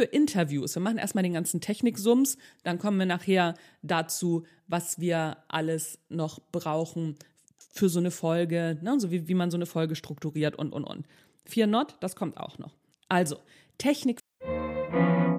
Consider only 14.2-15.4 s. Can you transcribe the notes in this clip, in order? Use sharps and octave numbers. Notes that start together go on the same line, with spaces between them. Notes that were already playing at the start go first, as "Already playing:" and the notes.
D#2 C5
E3 F3 B3 C#4 B4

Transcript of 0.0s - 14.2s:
Interviews. Wir machen erstmal den ganzen Techniksums, dann kommen wir nachher dazu, was wir alles noch brauchen für so eine Folge, ne, so wie, wie man so eine Folge strukturiert und, und, und. Vier Not, das kommt auch noch. Also, Technik